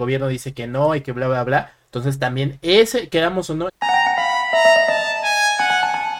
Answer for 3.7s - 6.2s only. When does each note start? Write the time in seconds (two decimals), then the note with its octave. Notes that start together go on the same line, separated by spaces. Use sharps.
3.82 G#5 A#5
3.89 F#5
3.94 G5
4.06 F#5
4.17 F5 B5
4.53 E5 A#5
4.65 E5
4.76 D#5
4.88 D#5 A5
5.24 G#5
5.59 F#5 G#5
5.70 G#5
5.83 A5
5.94 A5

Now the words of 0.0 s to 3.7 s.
gobierno dice que no y que bla, bla, bla, entonces también ese, quedamos o no,